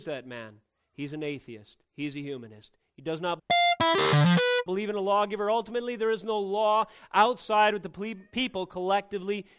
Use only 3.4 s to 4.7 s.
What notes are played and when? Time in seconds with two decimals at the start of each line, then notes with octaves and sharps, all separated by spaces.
3.51 F5
3.81 E4
3.95 G4 A#4
4.12 D3
4.26 F3
4.37 B4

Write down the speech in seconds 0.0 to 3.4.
that man? He's an atheist. He's a humanist. He does not